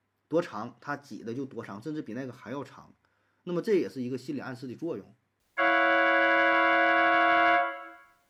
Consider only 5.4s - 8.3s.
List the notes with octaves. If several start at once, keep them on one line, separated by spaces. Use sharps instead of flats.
E4 C#5 F5 F#5